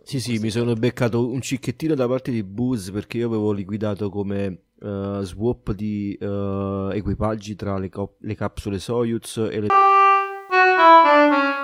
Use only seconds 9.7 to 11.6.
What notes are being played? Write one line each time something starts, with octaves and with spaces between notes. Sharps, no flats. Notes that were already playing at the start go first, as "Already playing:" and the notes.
Already playing: G4
F#4
E4
D4
C#4